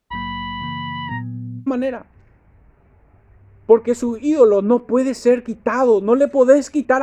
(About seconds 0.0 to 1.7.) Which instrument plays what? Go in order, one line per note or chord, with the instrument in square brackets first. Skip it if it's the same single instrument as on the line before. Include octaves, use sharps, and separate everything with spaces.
[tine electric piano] A#1 G#2 F#3 A#3 [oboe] B5
[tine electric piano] F#2 C#3 E3 A#3
[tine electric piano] A#2 F#3 B3 [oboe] A#5